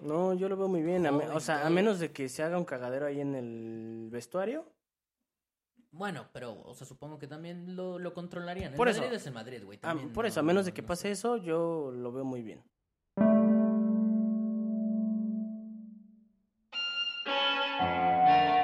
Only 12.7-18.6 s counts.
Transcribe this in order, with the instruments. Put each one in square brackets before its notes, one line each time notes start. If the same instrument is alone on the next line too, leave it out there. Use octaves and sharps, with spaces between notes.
[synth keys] G3 A3
[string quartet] F6
C#4 B4 A5
[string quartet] F2 [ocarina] F#5
[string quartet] D3 A3 A#4